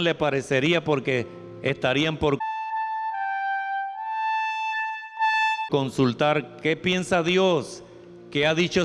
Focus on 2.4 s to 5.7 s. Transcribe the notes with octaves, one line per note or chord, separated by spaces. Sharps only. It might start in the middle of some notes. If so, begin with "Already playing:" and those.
Already playing: A5
A5
G5
A5
A5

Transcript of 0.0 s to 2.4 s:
le parecería porque estarían por